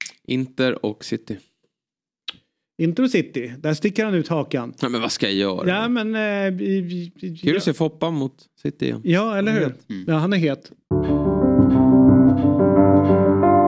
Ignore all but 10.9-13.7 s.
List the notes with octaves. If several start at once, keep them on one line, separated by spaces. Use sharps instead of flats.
D2
D3
G3
C4
C2
C3
G3
C2
G2
D3
G3
G2
D3
G3
D4
F4